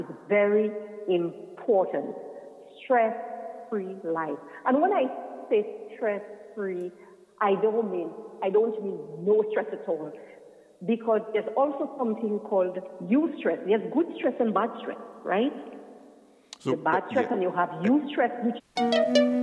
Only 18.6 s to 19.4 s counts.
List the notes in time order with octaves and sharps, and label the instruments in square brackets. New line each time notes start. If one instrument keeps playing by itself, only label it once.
[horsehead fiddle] A#3 [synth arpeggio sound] F#5
[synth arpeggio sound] E5
D#5
[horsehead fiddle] B3
[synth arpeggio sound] D5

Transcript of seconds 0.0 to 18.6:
is very important. Stress-free life. And when I say stress-free, I don't mean I don't mean no stress at all, because there's also something called eustress. There's good stress and bad stress, right? So, the bad uh, stress yeah. and you have eustress, which